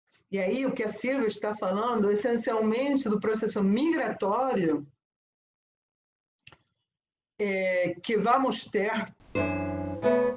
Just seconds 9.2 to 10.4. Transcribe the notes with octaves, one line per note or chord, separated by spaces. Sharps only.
F#2 E3 D4 C5
C#3 A3 B3 B4 E5